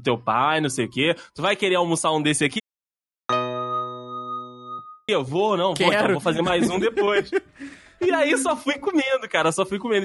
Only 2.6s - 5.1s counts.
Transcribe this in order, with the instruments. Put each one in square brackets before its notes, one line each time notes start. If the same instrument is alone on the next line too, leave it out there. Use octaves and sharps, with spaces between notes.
[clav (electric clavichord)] B2 D#5 [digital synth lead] D#6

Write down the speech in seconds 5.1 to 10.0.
Eu vou, não, vou, então vou fazer mais um depois. E aí só fui comendo, cara, só fui comendo.